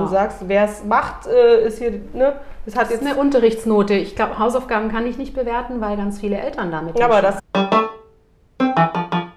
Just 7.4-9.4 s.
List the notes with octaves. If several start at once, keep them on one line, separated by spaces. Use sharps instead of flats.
G3
A3
C4
E3
F3
F3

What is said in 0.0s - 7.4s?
du sagst, wer es macht, äh, ist hier, ne? Das hat Das ist jetzt. eine Unterrichtsnote. Ich glaube, Hausaufgaben kann ich nicht bewerten, weil ganz viele Eltern damit Ja, aber das